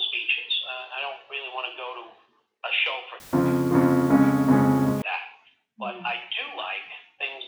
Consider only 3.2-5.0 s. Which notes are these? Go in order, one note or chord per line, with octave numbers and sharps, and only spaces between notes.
F2 C#3 F3
F2 C#3 F3
F2 C#3 G#3 C#4
F2 C#3 G#3 C#4
G#3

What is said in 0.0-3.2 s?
speeches. Uh, I don't really want to go to a show for